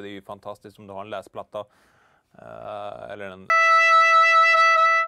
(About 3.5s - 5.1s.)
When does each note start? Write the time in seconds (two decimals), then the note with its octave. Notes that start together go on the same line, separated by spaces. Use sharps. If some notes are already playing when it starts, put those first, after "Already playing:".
Already playing: E5
4.55 E5
4.77 E5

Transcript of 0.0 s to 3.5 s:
är ju fantastiskt om du har en läsplatta eh, eller en,